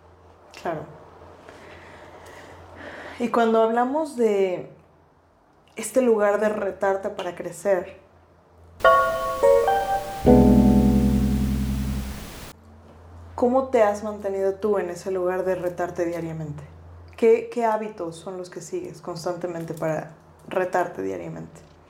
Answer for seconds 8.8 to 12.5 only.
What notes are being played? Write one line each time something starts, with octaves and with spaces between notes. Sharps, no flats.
C5 E5 C#6
A#4 C#5
D5 G5
C2 G#3 B3 D4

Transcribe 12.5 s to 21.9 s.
¿cómo te has mantenido tú en ese lugar de retarte diariamente? ¿Qué, hábitos son los que sigues constantemente para retarte diariamente?